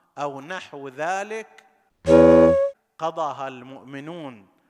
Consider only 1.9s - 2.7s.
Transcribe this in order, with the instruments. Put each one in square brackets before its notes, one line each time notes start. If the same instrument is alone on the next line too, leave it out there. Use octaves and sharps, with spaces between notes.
[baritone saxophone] E2 [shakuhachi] C#5